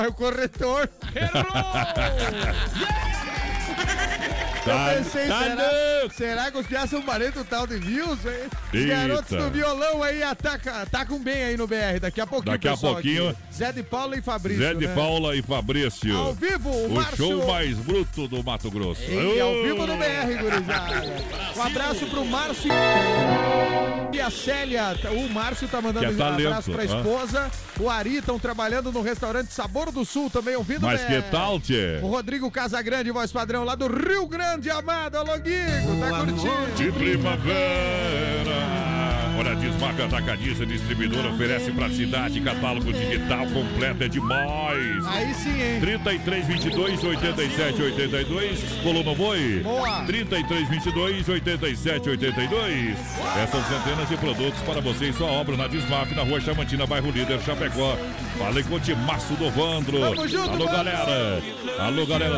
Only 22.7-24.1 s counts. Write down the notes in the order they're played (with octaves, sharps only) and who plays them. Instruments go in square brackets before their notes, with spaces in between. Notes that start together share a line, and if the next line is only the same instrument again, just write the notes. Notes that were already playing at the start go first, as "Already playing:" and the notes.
Already playing: [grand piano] B2 B3 [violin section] D#4 A4 E5 A5
[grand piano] G3
C3 C4
[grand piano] B2 B3 [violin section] C4 D#4 F#4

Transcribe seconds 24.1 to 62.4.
e a Célia. O Márcio tá mandando é um talento, abraço pra esposa. O Ari estão trabalhando no restaurante Sabor do Sul também, ouvindo Mas o que BR. tal, tchê? O Rodrigo Casagrande, voz padrão, lá do Rio Grande, amado. Alô, Guigo, tá curtindo? De primavera. Olha, Desmafe Atacadista Distribuidora oferece praticidade, catálogo digital completo, é demais. Aí sim, hein? 33 22 87 82 Colono Boi. Boa. 33 22 87 82. Essas centenas de produtos para você e sua obra na Desmaf, na rua Chamantina, bairro Líder, Chapecó. Falei com o Timaço do Vandro. Tamo junto, Alô, galera. Alô, galera